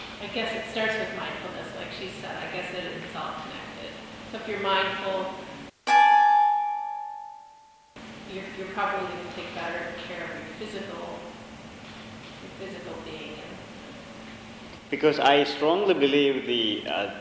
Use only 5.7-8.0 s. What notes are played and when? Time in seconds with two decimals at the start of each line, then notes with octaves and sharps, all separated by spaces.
5.87 D5 G#5 A5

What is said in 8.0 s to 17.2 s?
you're, you're probably going to take better care of your physical, your physical being. Because I strongly believe the, uh,